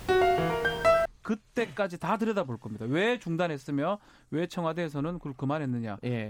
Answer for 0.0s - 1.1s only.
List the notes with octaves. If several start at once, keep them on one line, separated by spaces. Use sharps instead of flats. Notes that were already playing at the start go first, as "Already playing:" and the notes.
F#4
F5
E3
A#4
G6
E5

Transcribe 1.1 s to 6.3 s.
그때까지 다 들여다볼 겁니다. 왜 중단했으며 왜 청와대에서는 그걸 그만했느냐 예.